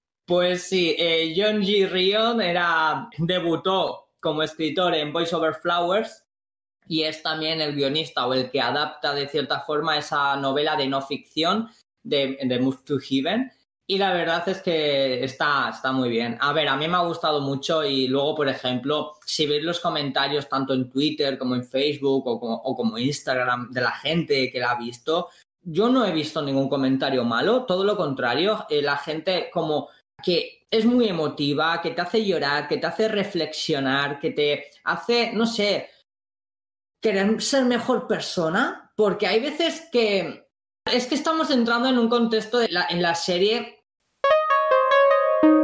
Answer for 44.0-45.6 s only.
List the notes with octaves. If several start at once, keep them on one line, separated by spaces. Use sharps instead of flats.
C#5
D#5
C#5
C5
C#5
D#5
D#4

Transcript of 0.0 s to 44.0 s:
pues sí eh, John G. Rion era, debutó como escritor en Voice Over Flowers y es también el guionista o el que adapta de cierta forma esa novela de no ficción de, de Move to Heaven. Y la verdad es que está, está muy bien. A ver, a mí me ha gustado mucho y luego, por ejemplo, si veis los comentarios tanto en Twitter como en Facebook o como, o como Instagram de la gente que la ha visto, yo no he visto ningún comentario malo, todo lo contrario, eh, la gente como que es muy emotiva, que te hace llorar, que te hace reflexionar, que te hace, no sé, querer ser mejor persona, porque hay veces que es que estamos entrando en un contexto en la serie